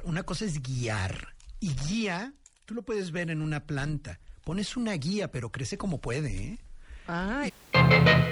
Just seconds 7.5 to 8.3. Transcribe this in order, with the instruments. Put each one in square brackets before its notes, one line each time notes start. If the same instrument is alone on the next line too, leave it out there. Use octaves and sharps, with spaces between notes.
[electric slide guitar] E2 C3 C5
A4 C5
B4 D#5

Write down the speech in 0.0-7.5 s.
una cosa es guiar. Y guía, tú lo puedes ver en una planta. Pones una guía, pero crece como puede, ¿eh? Ay.